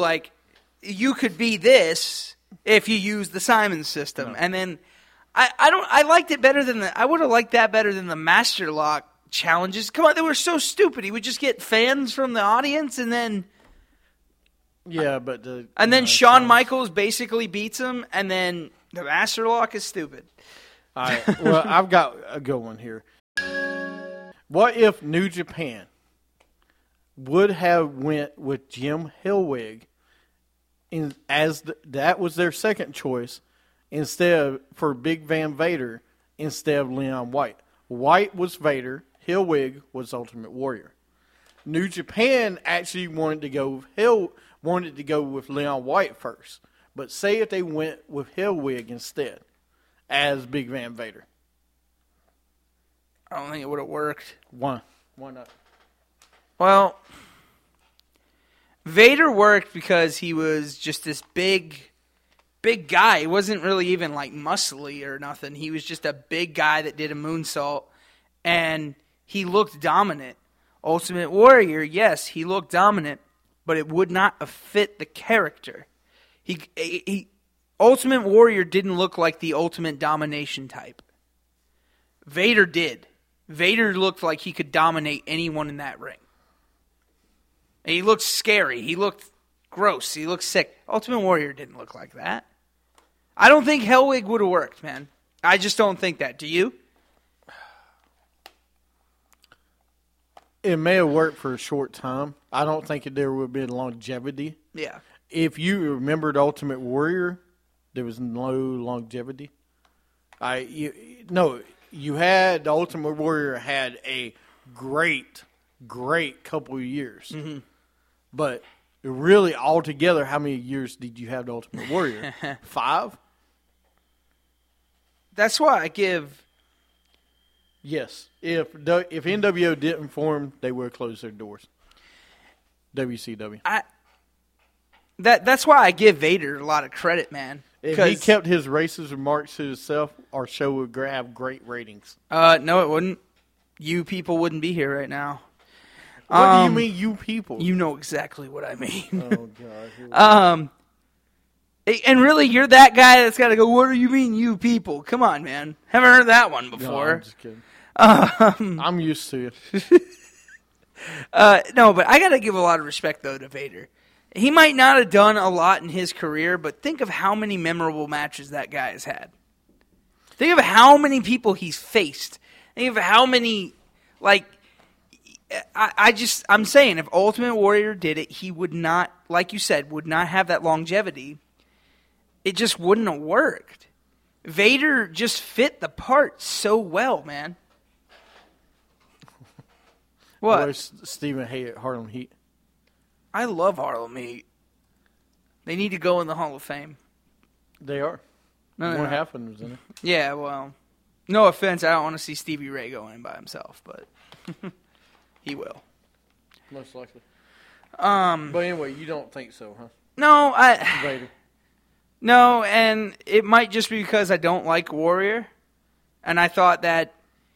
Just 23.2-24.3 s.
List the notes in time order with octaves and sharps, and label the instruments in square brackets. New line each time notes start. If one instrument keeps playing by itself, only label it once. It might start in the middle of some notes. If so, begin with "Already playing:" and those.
[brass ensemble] F#3 G#3 C#4 [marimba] G#6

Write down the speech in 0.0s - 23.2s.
Like you could be this if you use the Simon system, and then I, I don't I liked it better than the I would have liked that better than the Master Lock challenges. Come on, they were so stupid. He would just get fans from the audience, and then Yeah, but the and then no, Shawn Michaels basically beats him, and then the Master Lock is stupid. All right. Well, I've got a good one here.